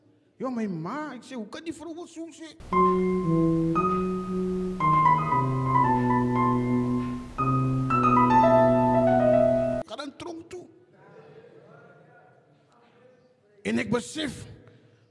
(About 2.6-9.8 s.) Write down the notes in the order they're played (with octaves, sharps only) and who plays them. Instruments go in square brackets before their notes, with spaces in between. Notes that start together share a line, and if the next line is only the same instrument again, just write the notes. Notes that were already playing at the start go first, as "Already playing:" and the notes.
[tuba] F#3 [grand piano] C6
[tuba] E3
[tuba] F#3 [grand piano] D#6
[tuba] F#3
[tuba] D#3 [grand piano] C6
[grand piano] C6
B5
D#6
[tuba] C3 [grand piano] B5
[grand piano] C6
B5
[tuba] B2 [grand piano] A5
[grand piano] B5
C6
[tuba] C3 [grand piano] D#6
[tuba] B2 [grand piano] E6
[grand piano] D#6
B5
A5
[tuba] B2 [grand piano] E5
[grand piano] E5
F#5
D#5
E5